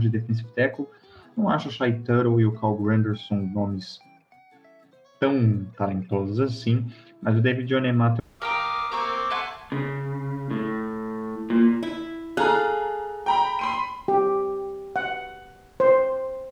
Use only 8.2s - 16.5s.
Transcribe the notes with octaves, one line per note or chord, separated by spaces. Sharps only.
A#4 F5 G5 A#5 D6 D#6
A#3 C4 A#5 C#6 D6 E6
A3 F#5 G#5 A5 C6
C#3
A2
A#2
E4
G#4 A4 F5 A#5 F#6
G5 A#5 B5
B5 C6 D#7
G4
F#5
C5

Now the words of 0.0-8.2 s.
de defensive tackle. Não acho o Shai Tuttle e o Cal Granderson nomes tão talentosos assim, mas o David Onemato